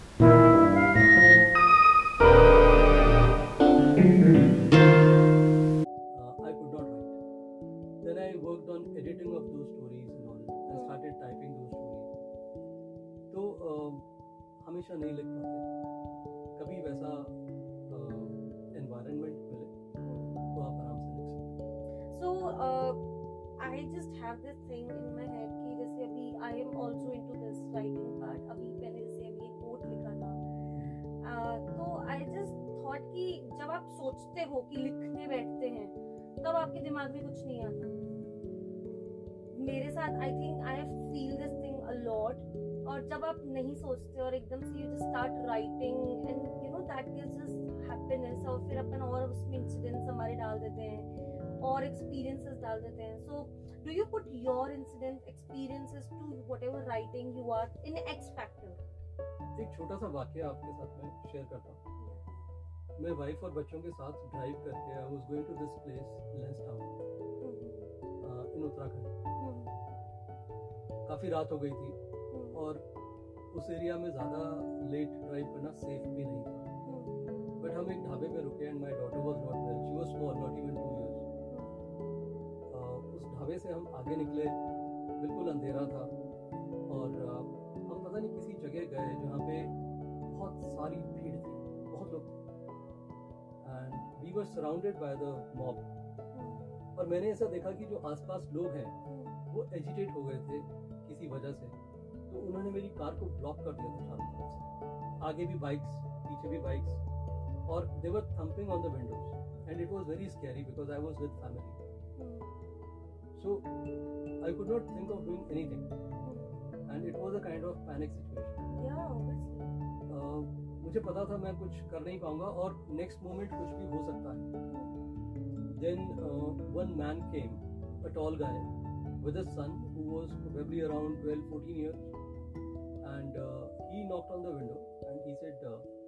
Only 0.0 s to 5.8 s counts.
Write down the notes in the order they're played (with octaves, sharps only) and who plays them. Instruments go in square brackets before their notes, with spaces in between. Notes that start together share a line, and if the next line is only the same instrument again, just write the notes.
[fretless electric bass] A#2 D#3 E3 [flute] E4
[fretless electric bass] G2
[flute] F5
[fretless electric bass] A2 [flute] A#6
[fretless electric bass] F3
[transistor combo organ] D#6
[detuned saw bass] D#1 [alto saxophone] D3 [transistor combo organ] G4 D#5 [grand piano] A#4 B4
[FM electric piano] C4 D4 F4 A4 F#5
D3
F3 F#3 G#3
D#3 E3
A2 C#3 F3 G3 B3 D4
[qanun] D#3 F4 C5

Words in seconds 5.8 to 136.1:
I could not write then I worked on editing of दो stories and all I. Started typing दो स्टोरीज तो uh, हमेशा नहीं लिख पाते। कभी वैसा एनवायरनमेंट मिले तो आप आराम से लिख सकते हैं। So, uh, I just have this thing in अभी I am also into this writing part. अभी मैंने जैसे अभी quote लिखा था. तो I just thought कि जब आप सोचते हो कि लिखने बैठते हैं, तब आपके दिमाग में कुछ नहीं आता मेरे साथ I think I feel this thing a lot और जब आप नहीं सोचते और एकदम से you just start writing and you know that gives us happiness और फिर अपन और उसमें इंसिडेंट्स हमारे डाल देते हैं और एक्सपीरियंसेस डाल देते हैं। So do you put your incident experiences to whatever writing you are in X factor एक छोटा सा वाक्य आपके साथ मैं शेयर करता हूँ। मैं वाइफ और बच्चों के साथ ड्राइव करके I was going to this place Lansdowne in Uttarakhand काफ़ी रात हो गई थी और उस एरिया में ज़्यादा लेट ड्राइव करना सेफ़ भी नहीं था। बट हम एक ढाबे पे रुके and my daughter was not well she was small not even 2 years उस ढाबे से हम आगे निकले, बिल्कुल अंधेरा था। और हम पता नहीं किसी जगह गए जहाँ पे बहुत सारी भीड़ थी, बहुत लोग and we were surrounded by the mob और मैंने ऐसा देखा कि जो आसपास लोग हैं, वो एजिटेट हो गए थे किसी वजह से। तो उन्होंने मेरी कार को ब्लॉक कर दिया था चारों तरफ़ से। आगे भी बाइक्स पीछे भी बाइक्स और they were thumping on the windows and it was very scary because I was with family so I could not think of doing anything and it was a kind of panic situation या obviously मुझे पता था मैं कुछ कर नहीं पाऊँगा और नेक्स्ट मोमेंट कुछ भी हो सकता है then uh, one man came, a tall guy, with a son who was probably around 12, 14 years, and uh, he knocked on the window and he said, uh,